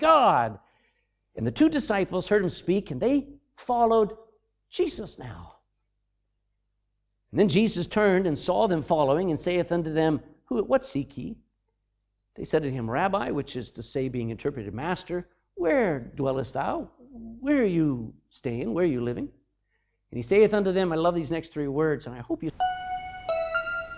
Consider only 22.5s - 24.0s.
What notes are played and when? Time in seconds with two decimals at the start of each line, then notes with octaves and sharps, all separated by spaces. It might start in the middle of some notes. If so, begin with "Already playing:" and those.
22.60 F#5
23.29 E5
23.55 F6